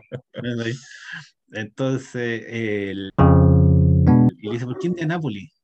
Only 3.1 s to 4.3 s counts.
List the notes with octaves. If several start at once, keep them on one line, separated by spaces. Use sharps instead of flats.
F2 C#3 F3
B2 G#3 B3 D4